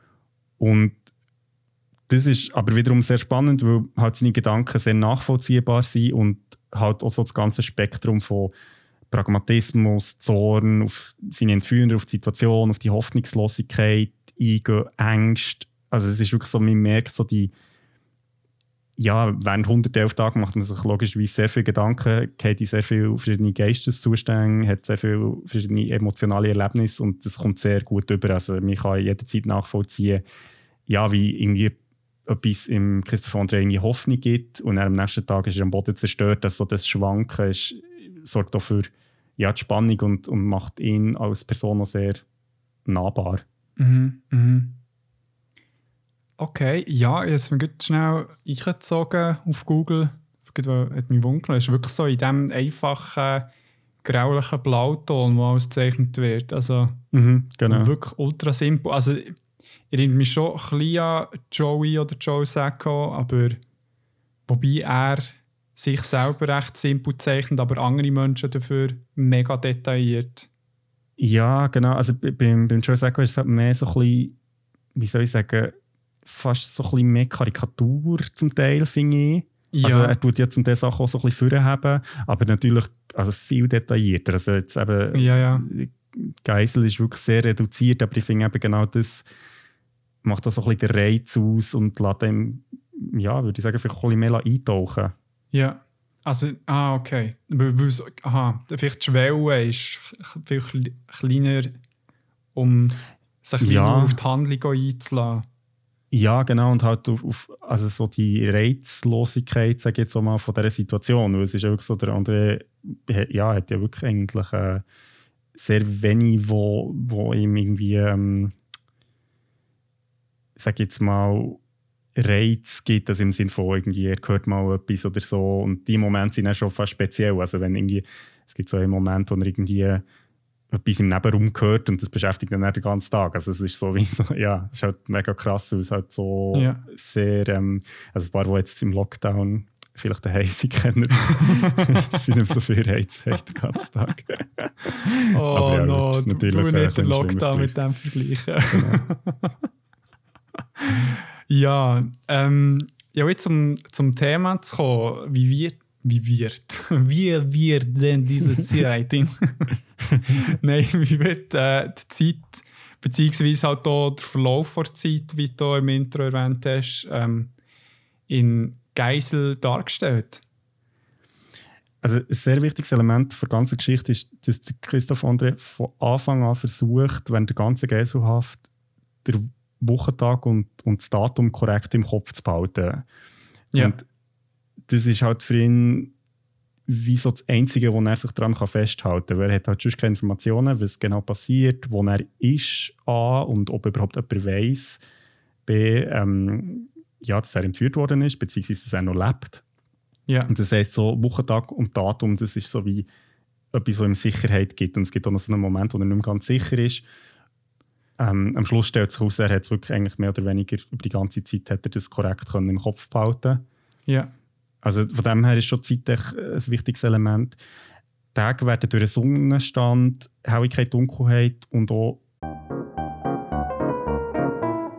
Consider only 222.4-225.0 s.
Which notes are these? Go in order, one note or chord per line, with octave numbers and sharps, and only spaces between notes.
D#2 G5
C#3 F3 A#3
D#2 G5
C#3 F3 A#3 G5
D2 F#5
C5
C#3 F3 A#3 D#4
B4
D2 A#4
C#3 F3 A#3 D#4 A#4
A#2 E4